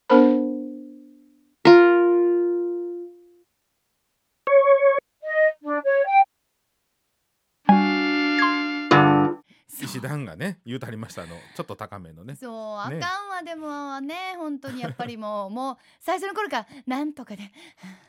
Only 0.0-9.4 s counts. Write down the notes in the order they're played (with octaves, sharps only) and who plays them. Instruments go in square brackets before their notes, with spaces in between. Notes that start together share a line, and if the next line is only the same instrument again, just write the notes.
[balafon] B3 D4 A#4 C5 B5
[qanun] F4 A#4
[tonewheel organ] C#5
[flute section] D#5
D4
C#5
G5
[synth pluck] G3 [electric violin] D4 F5 [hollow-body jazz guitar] F#4 G#5
[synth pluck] C6 G#6
[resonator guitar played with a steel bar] G2 D3 [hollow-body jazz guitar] F4 G#4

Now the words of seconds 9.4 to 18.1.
石段がね言うたりましたあの。ちょっと高めのね。そう、ね、あかんわでもね本当にやっぱりもう もう最初の頃からなんとかで